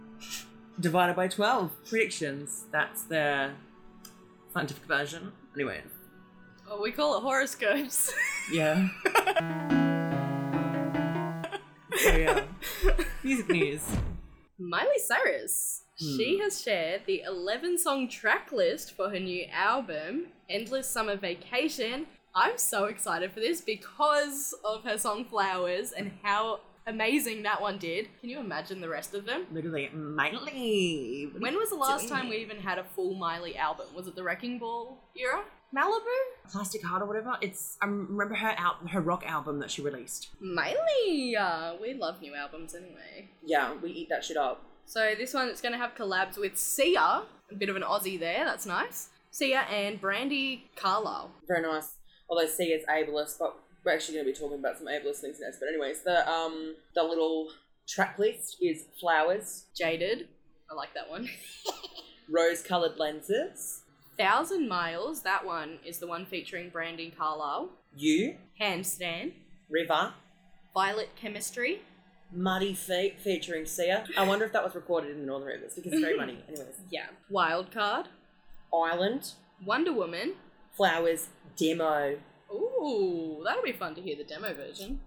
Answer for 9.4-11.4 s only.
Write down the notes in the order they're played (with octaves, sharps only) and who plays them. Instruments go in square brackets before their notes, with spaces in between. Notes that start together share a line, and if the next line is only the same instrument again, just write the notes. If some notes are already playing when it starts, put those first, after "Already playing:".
Already playing: [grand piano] E3
[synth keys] D#4
D4
[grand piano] E3 [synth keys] B3 C#4
[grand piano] C#3
[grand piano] E3 [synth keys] C4 D4
[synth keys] C#4 D#4
[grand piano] E3 [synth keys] D4 E4
[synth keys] D#4 F4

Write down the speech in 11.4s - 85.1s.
so, yeah. Music news. Miley Cyrus. She has shared the 11 song track list for her new album, Endless Summer Vacation. I'm so excited for this because of her song Flowers and how amazing that one did. Can you imagine the rest of them? Literally, Miley. When was the last time we even had a full Miley album? Was it the Wrecking Ball era? Malibu? Plastic Heart or whatever? It's I remember her out her rock album that she released. Miley! Uh, we love new albums anyway. Yeah, we eat that shit up. So this one it's going to have collabs with Sia, a bit of an Aussie there, that's nice. Sia and Brandi Carlile. Very nice. Although Sia is ableist, but we're actually going to be talking about some ableist things next. But anyways, the um the little track list is flowers, Jaded. I like that one. rose-colored lenses, Thousand Miles. That one is the one featuring Brandon Carlile. you, Handstand. river, Violet Chemistry. muddy feet featuring Sia. I wonder if that was recorded in the Northern Rivers because it's very muddy. Anyways, Yeah. Wild Card. island, Wonder Woman. flowers, demo. Ooh, that'll be fun to hear the demo version.